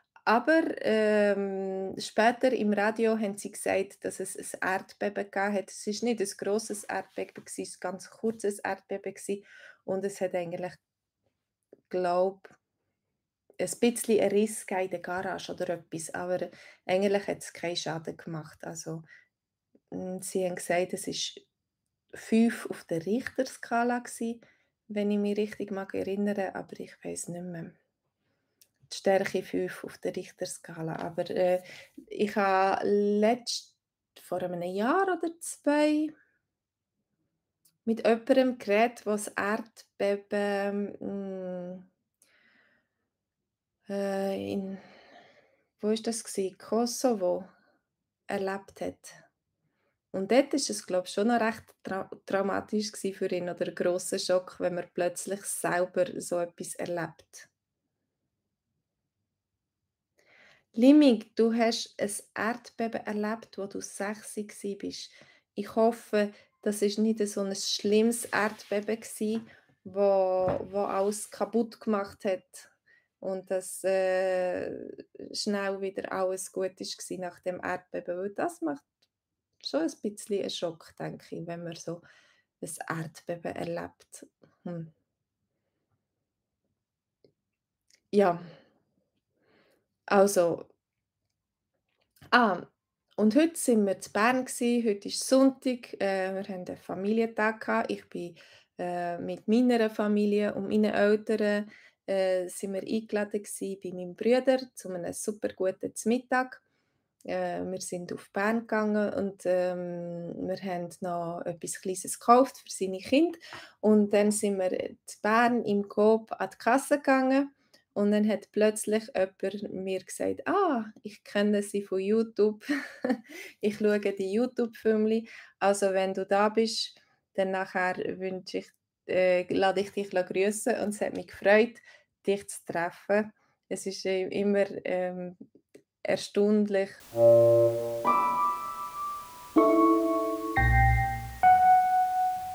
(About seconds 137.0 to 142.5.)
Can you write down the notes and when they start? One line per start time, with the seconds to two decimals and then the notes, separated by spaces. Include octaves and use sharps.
137.13 A#2
138.05 B5 D6 E6
139.56 D#4 E4 A4 E5 C#6
140.56 B1 A#2 G5 A#6 C7
141.43 F#5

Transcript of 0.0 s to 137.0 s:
Aber ähm, später im Radio haben sie gesagt, dass es ein Erdbeben hat. Es war nicht ein grosses Erdbeben, es war ein ganz kurzes Erdbeben. Und es hat eigentlich, glaube ein bisschen einen Riss in der Garage oder etwas. Aber eigentlich hat es keinen Schaden gemacht. Also, hm, sie haben gesagt, es war 5 auf der Richterskala, gewesen, wenn ich mich richtig erinnere, aber ich weiß nicht mehr die Stärke 5 auf der Richterskala. Aber äh, ich habe letzt, vor einem Jahr oder zwei mit jemandem geredet, was Erdbeben hm, äh, in wo ist das gewesen? Kosovo erlebt hat. Und dort ist es, glaube ich, schon noch recht trau traumatisch für ihn oder 'n grosser Schock, wenn man plötzlich selber so etwas erlebt. Limig, du hast ein Erdbeben erlebt, wo du 6 gsi bist. Ich hoffe, das ist nicht so 'n schlimmes Erdbeben gsi, wo wo alles kaputt gemacht hat und dass, äh, schnell wieder alles gut ist nach dem Erdbeben, weil das macht schon ein bisschen 'n Schock, denke ich, wenn man so 'n Erdbeben erlebt. Hm. Ja. Also ah, und heute sind wir zu Bern gsi. Heute ist Sonntag, äh, wir haben 'n Familientag gehabt. Ich bin, äh, mit meiner Familie und meinen Eltern, äh, sind wir eingeladen gsi bei meinem Bruder zu einem super guten Mittag. Äh, wir sind auf Bern gegangen und, ähm, wir haben noch etwas Kleines gekauft für seine Kinder und dann sind wir zu Bern im Coop an die Kasse gegangen und dann hat plötzlich jemand mir gesagt: „Ah, ich kenne Sie von YouTube. Ich schaue die YouTube-Filmchen. Also, wenn du da bist, dann nachher wünsche ich äh, lade ich dich grüßen und es hat mich gefreut, dich zu treffen. Es ist, äh, immer, ähm, erstaunlich